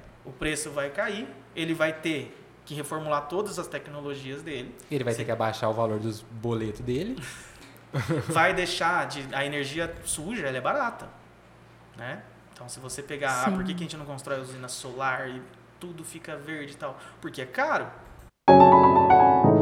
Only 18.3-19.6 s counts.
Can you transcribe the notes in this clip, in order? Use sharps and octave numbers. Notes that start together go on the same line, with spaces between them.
F#2 C#3 F#3 C#4 G#5
A5
B5
B5
A5
F#5
G#5
A2 E3 G#3 D#4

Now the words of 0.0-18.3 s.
o preço vai cair, ele vai ter que reformular todas as tecnologias dele, Ele vai ter que abaixar o valor dos boletos dele. vai deixar de a energia suja, ela é barata, né? Então, se você pegar, ah, Sim. por que, que a gente não constrói usina solar e tudo fica verde e tal? Porque é caro,